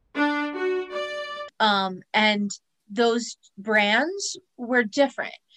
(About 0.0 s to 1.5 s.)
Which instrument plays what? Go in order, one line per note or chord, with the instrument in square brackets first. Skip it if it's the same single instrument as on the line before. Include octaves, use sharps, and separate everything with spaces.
[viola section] D4
F#4
D5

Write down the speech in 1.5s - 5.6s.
Um, and those brands were different